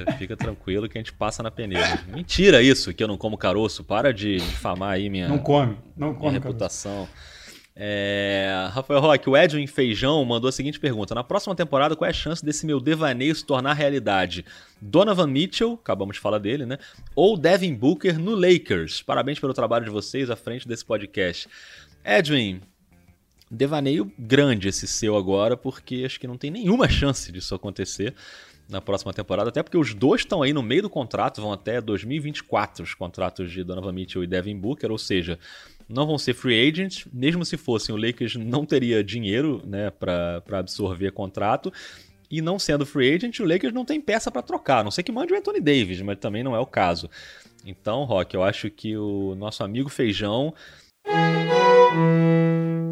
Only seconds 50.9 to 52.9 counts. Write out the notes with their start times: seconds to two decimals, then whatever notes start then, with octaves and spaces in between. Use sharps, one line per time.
51.09 E3 G#4
51.50 F#3 B4
51.92 E3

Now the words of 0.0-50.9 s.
fica tranquilo que a gente passa na peneira. Mentira isso, que eu não como caroço. Para de difamar aí minha, não come, não come minha reputação. É... Rafael Roque, o Edwin Feijão mandou a seguinte pergunta: Na próxima temporada, qual é a chance desse meu devaneio se tornar realidade? Donovan Mitchell, acabamos de falar dele, né? Ou Devin Booker no Lakers? Parabéns pelo trabalho de vocês à frente desse podcast. Edwin, devaneio grande esse seu agora, porque acho que não tem nenhuma chance disso acontecer na próxima temporada, até porque os dois estão aí no meio do contrato, vão até 2024 os contratos de Donovan Mitchell e Devin Booker, ou seja, não vão ser free agents, mesmo se fossem, o Lakers não teria dinheiro né, para absorver contrato, e não sendo free agent, o Lakers não tem peça para trocar, a não sei que mande o Anthony Davis, mas também não é o caso. Então, Rock, eu acho que o nosso amigo Feijão